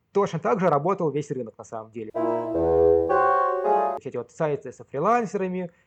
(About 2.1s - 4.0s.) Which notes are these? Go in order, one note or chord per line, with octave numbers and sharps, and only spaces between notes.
A#2 D#4 E4
E2
F#4 G4 C5 C#5
F#3 G3 A3 F4 G#4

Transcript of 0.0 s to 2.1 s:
точно так же работал весь рынок на самом деле.